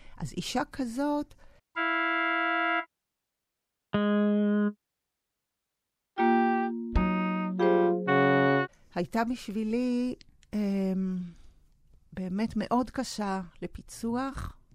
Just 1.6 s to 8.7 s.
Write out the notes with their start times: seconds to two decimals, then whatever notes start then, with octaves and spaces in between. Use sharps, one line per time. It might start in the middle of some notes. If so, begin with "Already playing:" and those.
1.76 E4 F5
3.94 G#3
6.18 A#3 F4 G4
6.95 F#3 D#4
7.60 G3 F4 G#4 C5
8.08 C#3 F#4